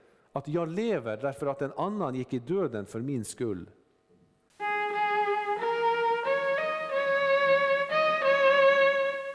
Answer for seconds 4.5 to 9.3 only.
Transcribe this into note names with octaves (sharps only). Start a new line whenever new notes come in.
G#4
G#4
A#4
C#5
D#5
C#5
D#5
C#5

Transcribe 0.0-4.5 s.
att jag lever därför att en annan gick i döden för min skull.